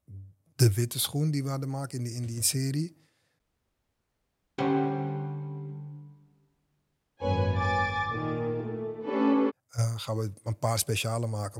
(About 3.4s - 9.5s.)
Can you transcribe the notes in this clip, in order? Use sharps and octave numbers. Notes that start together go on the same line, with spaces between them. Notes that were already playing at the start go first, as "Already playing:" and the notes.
D3 G3 C#4 G4 C5 F#5
G#1 F#2 A#3 B4 C#5 G#5
G#5 D6 A6
A#2 D#3
A3
A3 C#4 D4 G4 A4 B4